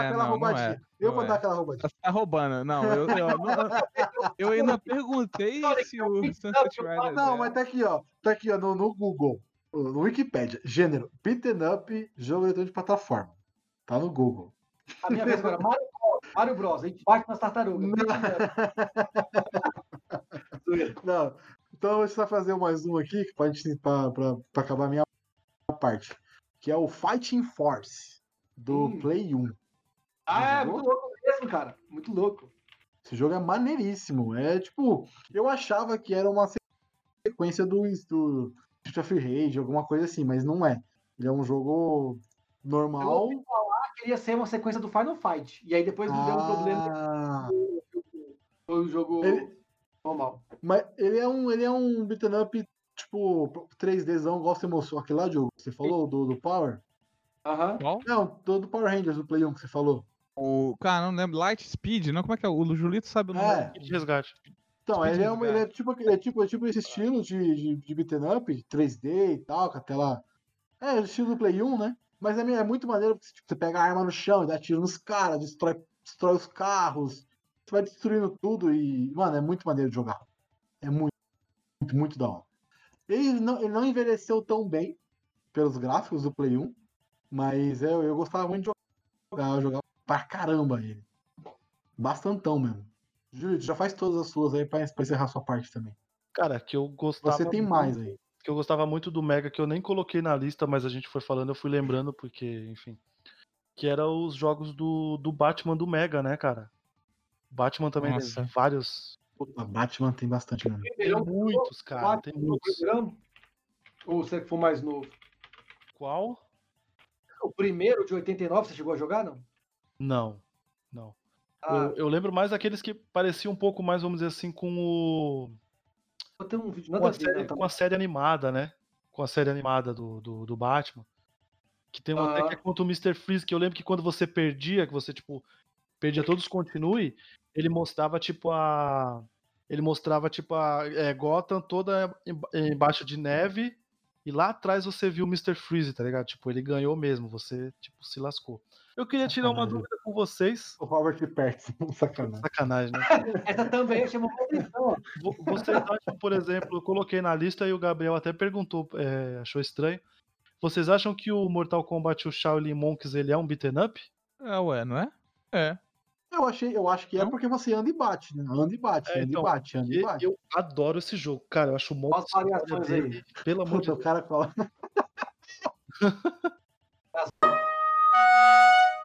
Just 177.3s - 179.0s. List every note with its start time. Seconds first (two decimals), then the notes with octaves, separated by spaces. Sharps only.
177.43 D#5
178.14 F#5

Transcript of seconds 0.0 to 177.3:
aquela não, não roubadinha. é, eu não vou é. dar aquela roubadinha. Você tá roubando. Não, eu, eu, não- eu ainda perguntei se o Sunset Riders Não, é- mas tá aqui, ó. Tá aqui, ó, no, no Google. No Wikipedia. Gênero, beaten up, jogo eletrônico de plataforma. Tá no Google. A minha vez agora. Mario Bros. Mario Bros. A gente bate nas tartarugas. Zoeira. Não. Então eu vou só fazer mais um aqui, pra acabar a minha parte. Que é o Fighting Force, do Hum. Play 1. ah, é muito louco mesmo, cara. Muito louco. Esse jogo é maneiríssimo. É tipo, eu achava que era uma sequência do, do Street of Rage, alguma coisa assim, mas não é. Ele é um jogo Eu normal. falar que queria ser uma sequência do Final Fight. E aí depois deu um problema. Ah, Foi o jogo Ele- normal. mas ele é um, ele é um beat'em up, tipo, 3Dzão, igual você mostrou aquele lá, Diogo. Você falou do, do Power? Aham. Qual? Não, do, do Power Rangers, do Play 1 que você falou. O, cara, não lembro. Light Speed, não? Como é que é? O Julito sabe o nome. É. De resgate. Então, Speed ele é, um- ele é tipo, ele é tipo, é tipo esse estilo de, de, de beat'em up, 3D e tal, com a tela. É, o estilo do Play 1, né? Mas é, é muito maneiro porque tipo, você pega a arma no chão e dá tiro nos caras, destrói, destrói os carros, você vai destruindo tudo e, mano, é muito maneiro de jogar. É muito, muito, muito da hora. Ele não, ele não envelheceu tão bem pelos gráficos do Play 1, mas eu, eu gostava muito de jogar, eu jogava pra caramba ele. Bastantão mesmo. Júlio, já faz todas as suas aí pra, pra encerrar sua parte também. Cara, que eu gostava. Você tem mais aí. Que eu gostava muito do Mega, que eu nem coloquei na lista, mas a gente foi falando, eu fui lembrando, porque, enfim. Que era os jogos do, do Batman do Mega, né, cara? Batman também Nossa. tem vários. Puta, Batman tem bastante mesmo. Tem muitos, cara. Tem muitos. Ou você que for mais novo? Qual? O primeiro de 89 você chegou a jogar, não? Não. Não. Ah, Eu, eu lembro mais daqueles que pareciam um pouco mais, vamos dizer assim, com o. ter um vídeo Com nada a a série, né? Tá com a série animada, né? Com a série animada do, do, do Batman. Que tem um Aham. até que é contra o Mr. Freeze, que eu lembro que quando você perdia, que você, tipo, perdia todos os continue, ele mostrava, tipo, a. Ele mostrava, tipo, a é, Gotham toda em- embaixo de neve. E lá atrás você viu o Mr. Freeze, tá ligado? Tipo, ele ganhou mesmo, você, tipo, se lascou. Eu queria tirar uma dúvida com vocês. O Robert Pattinson, sacanagem. Sacanagem, né? Essa também chamou atenção. Vo- Vocês acham, por exemplo, eu coloquei na lista e o Gabriel até perguntou, é, achou estranho. Vocês acham que o Mortal Kombat o Shaolin Monks ele é um beaten up? É, ué, não é? É. Eu, achei, eu acho que é porque você anda e bate, né? Anda e bate, É, anda então, e bate, anda e E- bate. Eu adoro esse jogo, cara. Eu acho o modo Olha as variações dele, pelo amor de Puta, Deus. cara fala. As